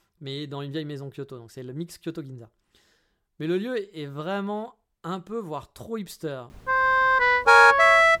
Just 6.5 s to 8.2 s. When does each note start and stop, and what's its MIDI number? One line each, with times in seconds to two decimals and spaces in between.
6.68 7.20 72
7.20 7.38 71
7.47 7.70 70
7.47 7.97 73
7.47 7.70 80
7.79 8.14 76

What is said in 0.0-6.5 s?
Mais dans une vieille maison Kyoto, donc c'est le mix Kyoto-Ginza. Mais le lieu est vraiment un peu, voire trop hipster.